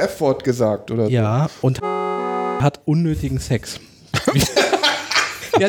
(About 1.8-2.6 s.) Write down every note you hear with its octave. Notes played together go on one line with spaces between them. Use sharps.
F#3 G#4
B3